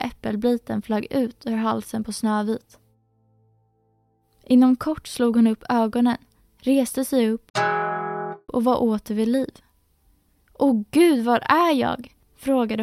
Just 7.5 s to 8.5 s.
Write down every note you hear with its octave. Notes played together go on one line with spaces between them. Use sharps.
E3 F#3 G#3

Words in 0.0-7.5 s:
äppelbiten flög ut ur halsen på Snövit. Inom kort slog hon upp ögonen, reste sig upp